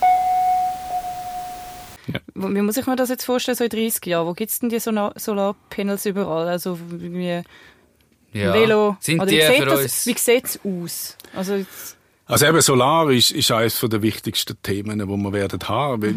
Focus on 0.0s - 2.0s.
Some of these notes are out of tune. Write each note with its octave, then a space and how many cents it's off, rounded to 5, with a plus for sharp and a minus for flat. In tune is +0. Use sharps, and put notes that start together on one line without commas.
F#5 -10
F#5 -35